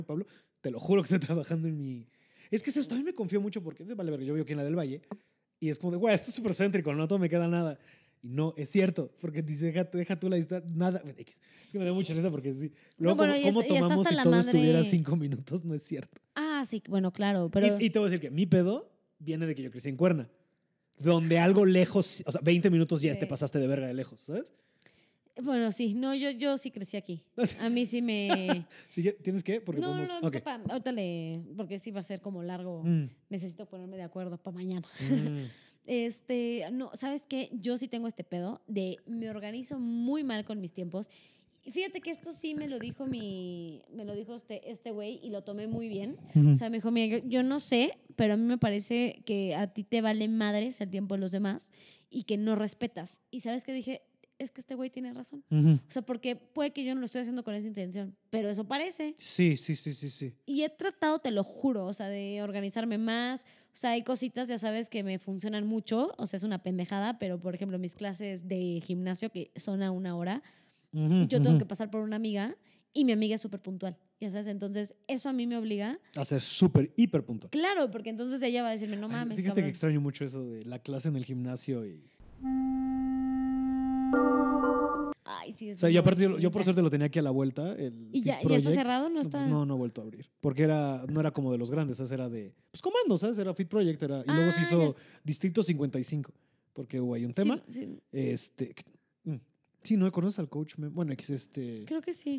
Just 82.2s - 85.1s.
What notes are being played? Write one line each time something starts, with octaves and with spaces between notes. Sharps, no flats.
C4
D4 B4 E5
B4 C#5 C6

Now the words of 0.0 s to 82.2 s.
ay, Pablo, te lo juro que estoy trabajando en mi... Es que eso también me confío mucho porque, vale, verga, yo vivo aquí en la del Valle, y es como de, güey, esto es súper céntrico, no todo me queda nada. Y no, es cierto, porque dice, deja, deja tú la distancia, nada. bueno, X. Es que me da mucha risa porque sí. Luego, bueno, ¿cómo, está- tomamos si todo madre- estuviera cinco minutos? No es cierto. Ah, sí, bueno, claro, pero. Y, y te voy a decir que mi pedo viene de que yo crecí en Cuerna, donde algo lejos, o sea, 20 minutos ya Sí. te pasaste de verga de lejos, ¿sabes? Bueno, sí, no, yo, yo sí crecí aquí. A mí sí me. Sí, ¿Tienes que? Porque no, podemos... no, ok. papá, ahorita le. Porque sí va a ser como largo. Mm, Necesito ponerme de acuerdo para mañana. mm. Este, no, ¿sabes qué? Yo sí tengo este pedo de me organizo muy mal con mis tiempos. Fíjate que esto sí me lo dijo mi, me lo dijo este este güey y lo tomé muy bien. O sea, me dijo, mira, yo, yo no sé, pero a mí me parece que a ti te vale madres el tiempo de los demás y que no respetas. Y ¿sabes qué dije? Es que este güey tiene razón. O sea, porque puede que yo no lo estoy haciendo con esa intención, pero eso parece. Sí, sí, sí, sí, sí. Y he tratado, te lo juro, o sea, de organizarme más. O sea, hay cositas, ya sabes, que me funcionan mucho. O sea, es una pendejada, pero por ejemplo, mis clases de gimnasio, que son a una hora, yo tengo que pasar por una amiga y mi amiga es súper puntual. Ya sabes, entonces eso a mí me obliga. A ser súper, hiper puntual. Claro, porque entonces ella va a decirme, no mames, Fíjate cabrón. que extraño mucho eso de la clase en el gimnasio y...